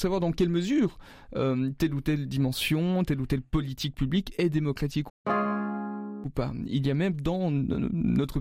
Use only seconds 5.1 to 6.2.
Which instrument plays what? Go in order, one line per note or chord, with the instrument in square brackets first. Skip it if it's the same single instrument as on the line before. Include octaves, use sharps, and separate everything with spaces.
[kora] G#3 C#4 F4 G#4